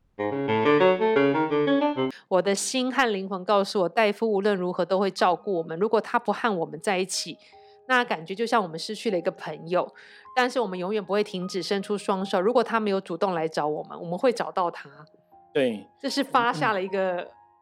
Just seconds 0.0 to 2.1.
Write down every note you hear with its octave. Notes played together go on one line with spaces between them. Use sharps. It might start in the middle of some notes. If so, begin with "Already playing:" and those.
G#2
C#3
A2
D3
F#3
A3
C#3
D#3
D3
C#4
D4
C3